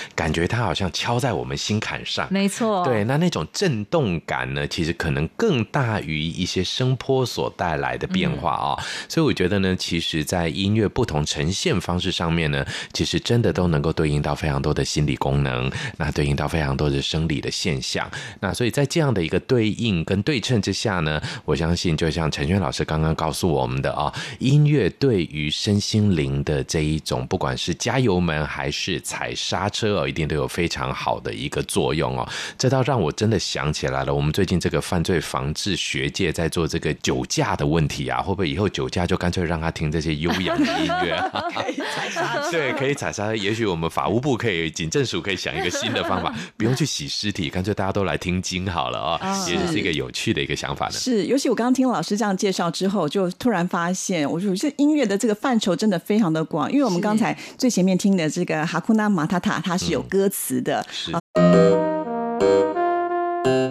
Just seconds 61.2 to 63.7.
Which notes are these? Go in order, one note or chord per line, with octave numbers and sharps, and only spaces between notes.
F2 D#5
G2
D#4
A#3
G2 D#4
F4
F4
C3